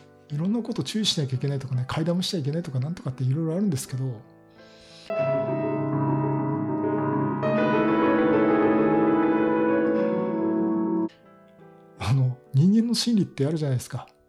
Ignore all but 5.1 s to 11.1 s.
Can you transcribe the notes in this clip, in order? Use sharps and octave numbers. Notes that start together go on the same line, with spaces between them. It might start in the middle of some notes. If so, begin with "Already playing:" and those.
Already playing: G#3 E5
C#3
C#3
D#4
G#3
C#3
C#3
D#4
G#3
C#3
C#3
D#4
G#3
C#3
C#3
D#4
A3 D#5
D#3 B4
E4 A4
C#4 B4
A3 C#5
D#3 B4
E4 A4
C#4 G#4
A3 A4
D#3 G#4
E4 A4
C#4 B4
A3 B4
D#3 B4
E4 B4
C#4 C#5
A3
F#3
F#3
E4
A3
F#3
F#3
E4